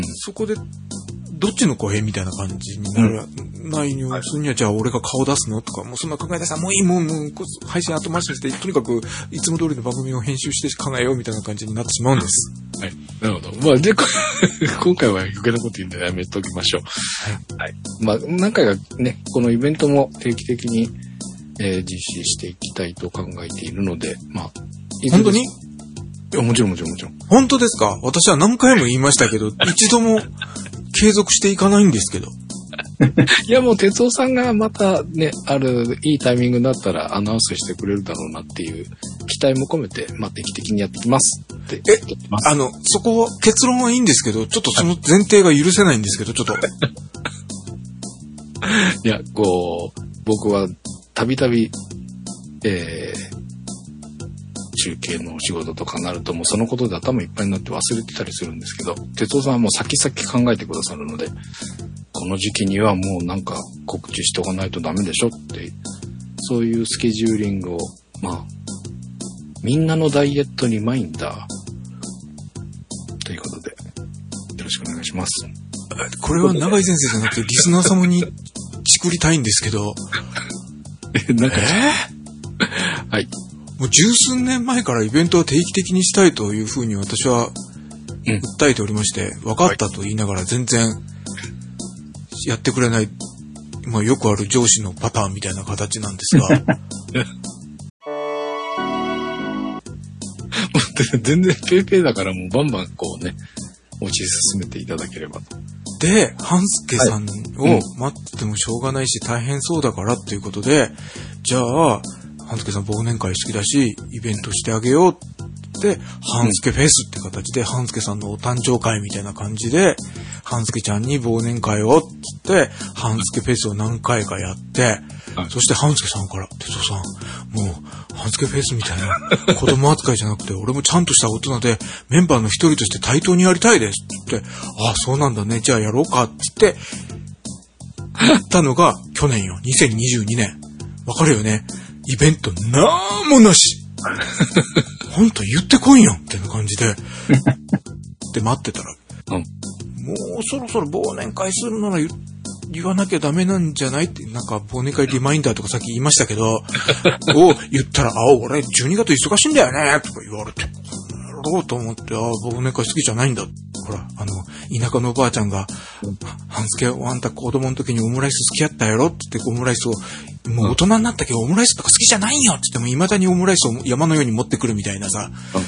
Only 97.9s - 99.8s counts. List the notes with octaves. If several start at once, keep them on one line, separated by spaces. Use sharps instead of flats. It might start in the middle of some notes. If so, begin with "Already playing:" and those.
D3 E5 B5 C#6
D#1 F#4
G#1